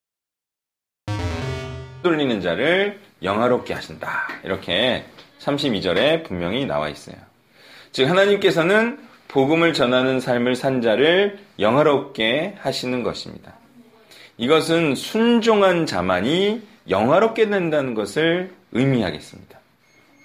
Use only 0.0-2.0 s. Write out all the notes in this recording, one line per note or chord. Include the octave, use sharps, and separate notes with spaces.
G#2
F2
E2
C3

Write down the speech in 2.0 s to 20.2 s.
돌리는 자를 영화롭게 하신다. 이렇게 32절에 분명히 나와 있어요. 즉 하나님께서는 복음을 전하는 삶을 산 자를 영화롭게 하시는 것입니다. 이것은 순종한 자만이 영화롭게 된다는 것을 의미하겠습니다.